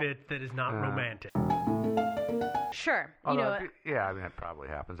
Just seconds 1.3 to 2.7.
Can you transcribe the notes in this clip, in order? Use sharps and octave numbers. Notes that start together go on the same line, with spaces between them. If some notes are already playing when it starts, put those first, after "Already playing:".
E1
G#5
A2
A3
F5
D5
A#3
F#5
G#5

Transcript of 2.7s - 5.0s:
Sure, you know, if you- yeah, I mean, it probably happens.